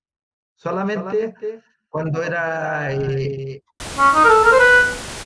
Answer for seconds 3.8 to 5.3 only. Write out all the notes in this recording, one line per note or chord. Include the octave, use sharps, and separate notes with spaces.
C#4
D#4
A#4
A4
A#4
C5
B4